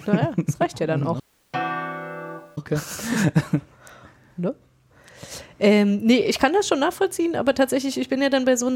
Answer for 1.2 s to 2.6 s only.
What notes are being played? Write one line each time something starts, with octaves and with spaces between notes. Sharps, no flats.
E3 C4 D4 F#4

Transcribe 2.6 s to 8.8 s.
Okay. Ne? Ähm, nee, ich kann das schon nachvollziehen, aber tatsächlich, ich bin ja dann bei so